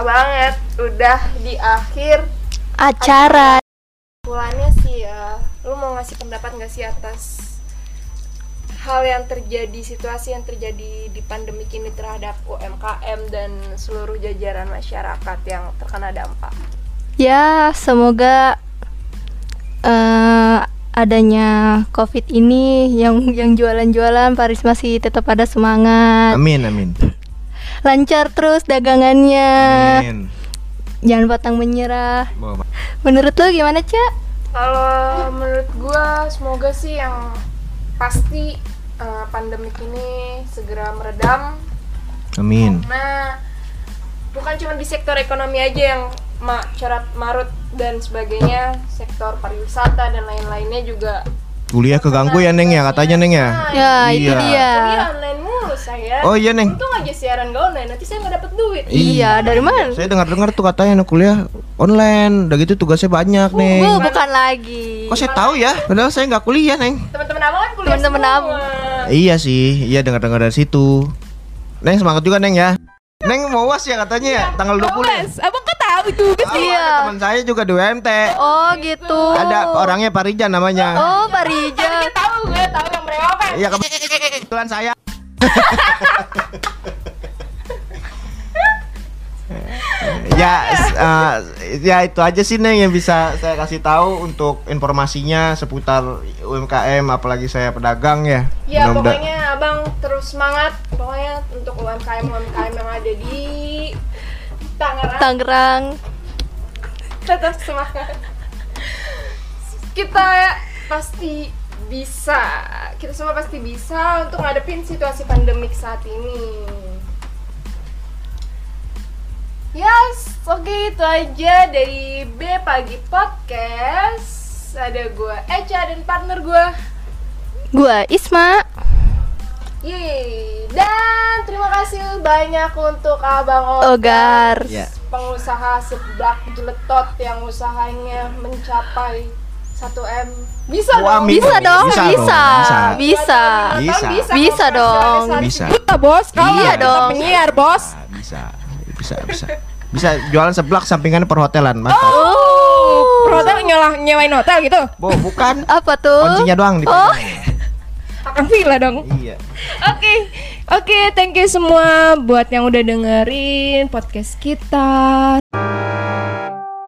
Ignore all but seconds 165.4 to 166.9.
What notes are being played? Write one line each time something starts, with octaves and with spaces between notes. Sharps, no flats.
G#2 C#3 G3 E4 G4 A#4 G#5